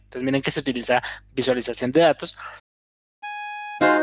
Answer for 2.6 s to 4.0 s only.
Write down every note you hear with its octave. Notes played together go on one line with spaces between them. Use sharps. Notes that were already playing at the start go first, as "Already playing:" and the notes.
G#5
G#3 D#4 F4 F#4 C5 F5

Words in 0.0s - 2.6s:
Entonces miren que se utiliza visualización de datos